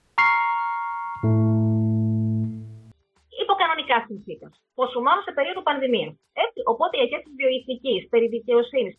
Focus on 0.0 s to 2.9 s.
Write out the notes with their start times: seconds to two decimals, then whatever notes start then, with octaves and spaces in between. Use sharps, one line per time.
0.18 A#5 C#6 F6 C7
1.23 A2 A3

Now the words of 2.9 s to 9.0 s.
Υπό κανονικά συνθήκες. Πόσο μάλλον σε περίοδο πανδημίας. Έτσι, οπότε οι αρχέ τη βιοειθικής, περί δικαιοσύνης,